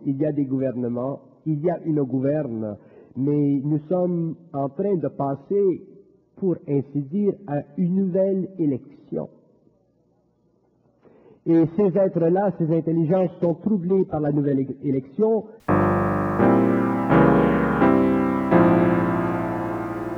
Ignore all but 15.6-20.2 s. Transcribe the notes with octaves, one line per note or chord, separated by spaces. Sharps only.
G1 G2 F3
A#2 G3 C4 E4
C#2 C#3 E3 G3 A#3
G2 G3 C4 E4
A#1 G#2 F3 C4 E4